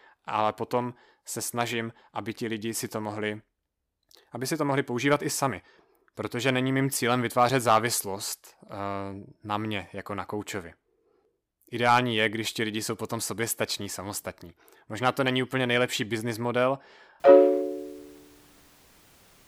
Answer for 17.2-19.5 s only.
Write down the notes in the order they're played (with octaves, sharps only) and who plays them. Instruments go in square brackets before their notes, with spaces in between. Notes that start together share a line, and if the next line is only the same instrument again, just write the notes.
[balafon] D4 F#4 A4 C#5 F5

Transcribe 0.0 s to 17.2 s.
ale potom se snažím, aby ti lidi si to mohli aby si to mohli používat i sami, protože není mým cílem vytvářet závislost uh, na mě jako na koučovi. Ideální je, když ti lidi jsou potom sobě stační, samostatní. Možná to není úplně nejlepší business model,